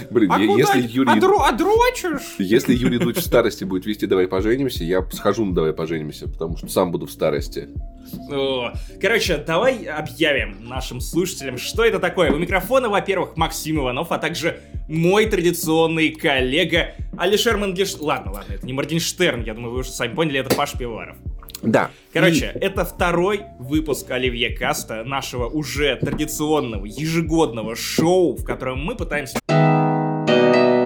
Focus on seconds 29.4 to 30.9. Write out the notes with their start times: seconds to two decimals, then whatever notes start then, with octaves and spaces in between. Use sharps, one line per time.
29.49 D#3 G#3 B3 E5
30.27 B2 G3 A#3 D#5
30.53 E5